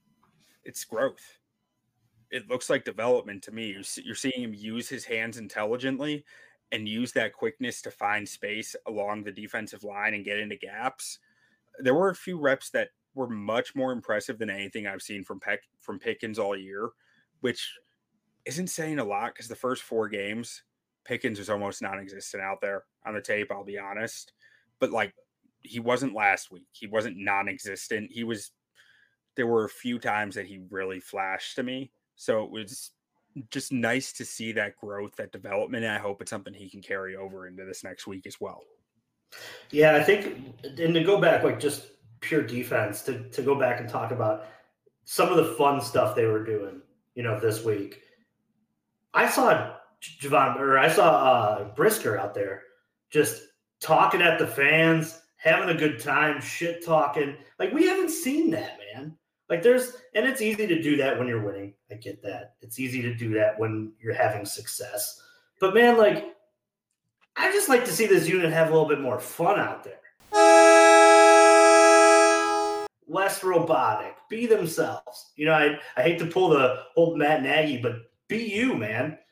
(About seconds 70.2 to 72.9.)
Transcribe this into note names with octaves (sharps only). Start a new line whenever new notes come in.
E4 G#4